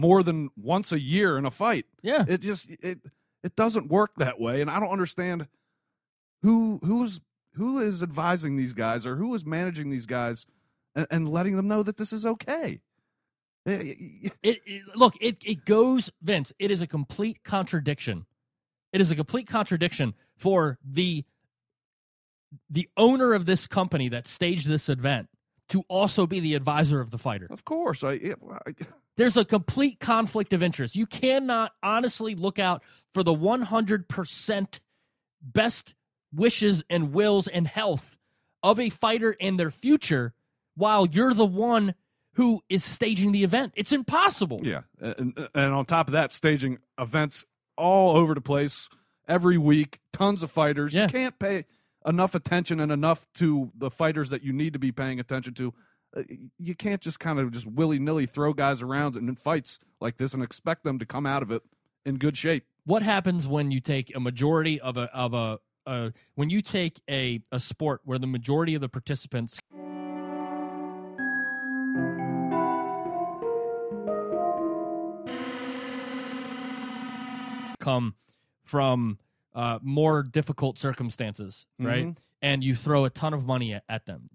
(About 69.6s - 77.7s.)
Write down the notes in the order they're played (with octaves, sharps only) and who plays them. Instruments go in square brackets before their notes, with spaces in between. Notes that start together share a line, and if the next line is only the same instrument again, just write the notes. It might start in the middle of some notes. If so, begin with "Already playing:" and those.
[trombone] F#3 [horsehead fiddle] D4
[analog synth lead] C4 [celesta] G#6
[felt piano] C3 E4 [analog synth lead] F3
[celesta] G5
[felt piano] E4 [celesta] G4 E5 B5 [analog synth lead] F#5
[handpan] F4
A#4
G#3
D#5
F4
E4
[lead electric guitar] B3 C4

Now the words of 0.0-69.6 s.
more than once a year in a fight. Yeah. It just it it doesn't work that way, and I don't understand who who's who is advising these guys or who is managing these guys and, and letting them know that this is okay. Eh, It, it look, it it goes, Vince. It is a complete contradiction. It is a complete contradiction for the the owner of this company that staged this event to also be the advisor of the fighter. Of course, I, it, I There's a complete conflict of interest. You cannot honestly look out for the 100% best wishes and wills and health of a fighter and their future while you're the one who is staging the event. It's impossible. yeah, and, and on top of that, staging events all over the place every week, tons of fighters. Yeah. You can't pay enough attention and enough to the fighters that you need to be paying attention to. Uh, You can't just kind of just willy nilly throw guys around in fights like this and expect them to come out of it in good shape. What happens when you take a majority of a of a uh, when you take a a sport where the majority of the participants